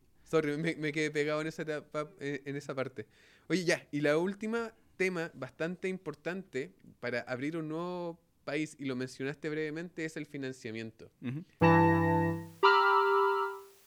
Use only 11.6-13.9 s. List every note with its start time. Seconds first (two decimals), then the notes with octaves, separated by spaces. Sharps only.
11.61 G2 E3 E4 A5 A#6
12.63 G4 A#5 B5 D6 E6 F6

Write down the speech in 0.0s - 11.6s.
Sorry, me, me quedé pegado en esa, etapa- eh, en esa parte. Oye, ya, y la última tema bastante importante para abrir un nuevo país, y lo mencionaste brevemente, es el financiamiento.